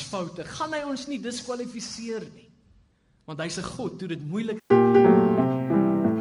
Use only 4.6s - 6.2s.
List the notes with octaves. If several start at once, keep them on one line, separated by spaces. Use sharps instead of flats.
A#2 G4
G4
F#3 A3
C3
E3 G3
A2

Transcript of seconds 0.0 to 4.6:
foute, gaan hy ons nie diskwalifiseer nie. Want hy's 'n God, toe dit moeilik